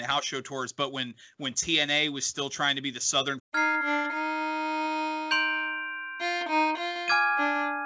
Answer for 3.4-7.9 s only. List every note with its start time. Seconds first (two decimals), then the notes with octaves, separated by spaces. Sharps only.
3.54 D#4 F6 G#6 C7
3.84 D4
4.13 D#4
5.31 C6 G6 D7 F7
6.20 F4
6.49 D#4
6.78 F4
7.08 G#5 D6 F6 G#6 D#7
7.38 D4